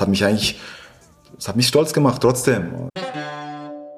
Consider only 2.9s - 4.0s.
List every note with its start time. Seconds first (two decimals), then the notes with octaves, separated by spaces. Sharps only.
2.96 F#3
3.02 C4
3.08 B2
3.14 D3